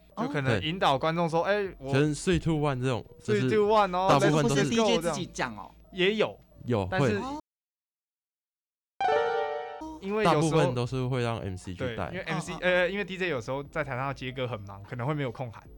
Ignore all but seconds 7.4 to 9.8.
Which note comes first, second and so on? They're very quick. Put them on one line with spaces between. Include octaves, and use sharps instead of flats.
G5 F#5 A4 D5 A#4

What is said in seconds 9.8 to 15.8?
因为有大部分都是会让 MC 去带，因为 MC 呃，因为 DJ 有时候在台上要接歌很忙，可能会没有空喊。